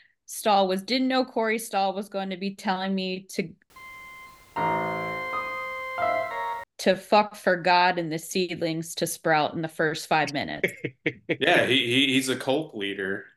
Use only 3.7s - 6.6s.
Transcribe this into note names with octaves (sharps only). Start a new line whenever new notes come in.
C6
A1 C5 A#5 C6
D#6
E5 F5
A#4 C#5 A#5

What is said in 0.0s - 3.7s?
Stoll was didn't know Corey Stoll was going to be telling me to